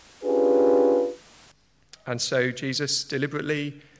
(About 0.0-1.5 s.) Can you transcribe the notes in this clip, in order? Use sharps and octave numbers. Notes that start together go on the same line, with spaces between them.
C#4 D4 F4 G4 G#4 B4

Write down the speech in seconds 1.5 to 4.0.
And so Jesus deliberately